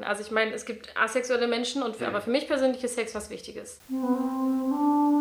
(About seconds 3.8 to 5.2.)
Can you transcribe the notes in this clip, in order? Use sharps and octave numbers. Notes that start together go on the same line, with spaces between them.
C4
B3
C4
C4
D4